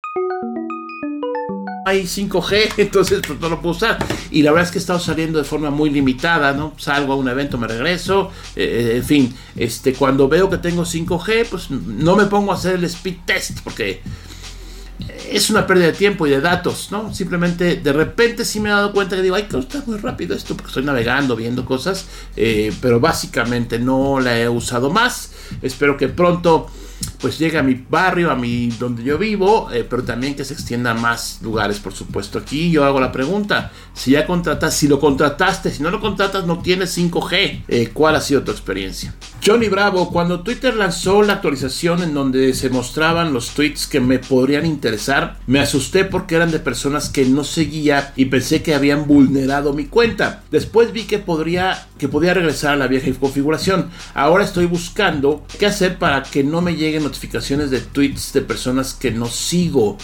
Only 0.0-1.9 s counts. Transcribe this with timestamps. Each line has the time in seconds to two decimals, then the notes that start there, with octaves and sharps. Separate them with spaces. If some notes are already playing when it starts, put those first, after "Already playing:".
0.04 D#6
0.16 F#4
0.30 F#5
0.42 A#3
0.56 E4
0.70 D#6
0.89 D#7
1.03 D4
1.23 B4
1.35 A5
1.49 G3
1.67 F#5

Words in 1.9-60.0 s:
hay 5G, entonces pues, no lo puedo usar. Y la verdad es que he estado saliendo de forma muy limitada, ¿no? Salgo a un evento, me regreso, eh, eh, en fin, este, cuando veo que tengo 5G, pues no me pongo a hacer el speed test, porque es una pérdida de tiempo y de datos, ¿no? Simplemente de repente sí me he dado cuenta que digo, ay, que está muy rápido esto porque estoy navegando, viendo cosas, eh, pero básicamente no la he usado más. Espero que pronto pues llegue a mi barrio, a mi donde yo vivo, eh, pero también que se extienda a más lugares, por supuesto. Aquí yo hago la pregunta, si ya contratas, si lo contrataste, si no lo contratas, no tienes 5G, eh, ¿cuál ha sido tu experiencia? Johnny Bravo, cuando Twitter lanzó la actualización en donde se mostraban los tweets que me podrían interesar, me asusté porque eran de personas que no seguía y pensé que habían vulnerado mi cuenta. Después vi que podría que podía regresar a la vieja configuración. Ahora estoy buscando qué hacer para que no me lleguen notificaciones de tweets de personas que no sigo.